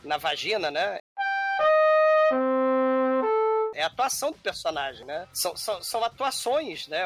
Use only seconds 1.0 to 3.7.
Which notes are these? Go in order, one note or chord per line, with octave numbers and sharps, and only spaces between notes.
G5
D#5
C4
A4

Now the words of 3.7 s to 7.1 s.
É a atuação do personagem, né? São, são, são atuações, né?